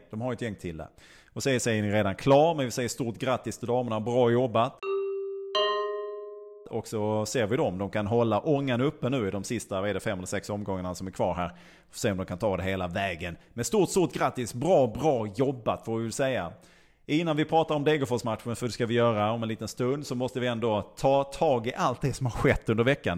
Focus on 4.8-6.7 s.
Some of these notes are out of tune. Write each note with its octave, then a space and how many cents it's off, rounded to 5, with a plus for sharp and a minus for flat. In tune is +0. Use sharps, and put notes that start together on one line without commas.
G4 +0 D#6 +35
G#4 -10 D#5 +0 C6 +0